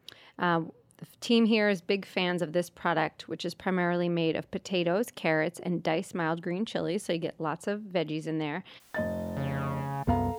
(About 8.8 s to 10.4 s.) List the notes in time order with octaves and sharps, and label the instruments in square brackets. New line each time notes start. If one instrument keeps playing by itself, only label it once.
[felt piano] F1 D#5 A6
[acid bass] C#3
[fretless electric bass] C2 F#2 B3 [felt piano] A4 F5 A#5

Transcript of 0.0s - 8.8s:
Um, the team here is big fans of this product, which is primarily made of potatoes, carrots, and diced mild green chilies. So you get lots of veggies in there,